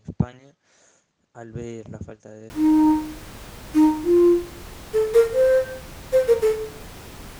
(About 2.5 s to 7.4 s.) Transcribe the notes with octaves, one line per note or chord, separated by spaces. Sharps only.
D#4
D#4
F4
A4
A#4
C5
C5
A#4
A4